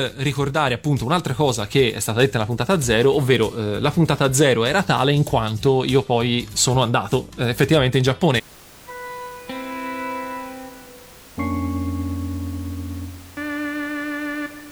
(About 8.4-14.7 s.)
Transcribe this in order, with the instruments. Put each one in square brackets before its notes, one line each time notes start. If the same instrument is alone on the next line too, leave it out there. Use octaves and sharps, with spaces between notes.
[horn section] B4 [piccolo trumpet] B5
[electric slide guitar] C4 [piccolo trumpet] E4
[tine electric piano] F2 A#3 C#4 D4 C#6 C7
[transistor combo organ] D4